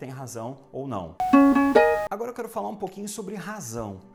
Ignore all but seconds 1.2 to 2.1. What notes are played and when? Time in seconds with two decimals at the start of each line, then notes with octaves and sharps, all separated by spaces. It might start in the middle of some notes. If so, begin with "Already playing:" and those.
Already playing: F#5
1.33 C#4
1.55 C#4
1.75 A#4 D#5 G#5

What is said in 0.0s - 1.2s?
tem razão ou não.